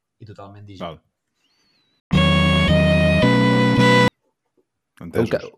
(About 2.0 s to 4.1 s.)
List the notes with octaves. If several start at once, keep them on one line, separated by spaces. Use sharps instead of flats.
E2 D#3 F#3 C#5
E2 D#3 F#3 D#5
B2 F#3 A3 C#4 B4
B2 F#3 A3 C#4 B4